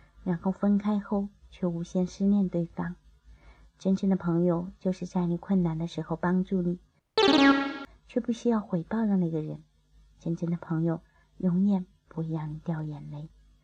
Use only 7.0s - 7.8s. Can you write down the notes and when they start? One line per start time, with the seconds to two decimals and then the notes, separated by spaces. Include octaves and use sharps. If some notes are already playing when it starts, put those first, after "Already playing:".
7.18 A4
7.23 G4
7.28 C#4
7.33 D#4
7.38 C#4